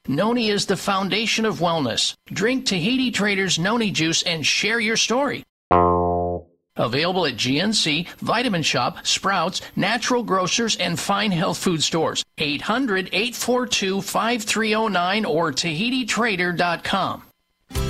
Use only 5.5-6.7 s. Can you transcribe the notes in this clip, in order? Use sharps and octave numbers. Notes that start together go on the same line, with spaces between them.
F2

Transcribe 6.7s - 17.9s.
Available at GNC, Vitamin Shoppe, Sprouts, Natural Grocers, and Fine Health Food Stores. 800 842 5309 or TahitiTrader.com.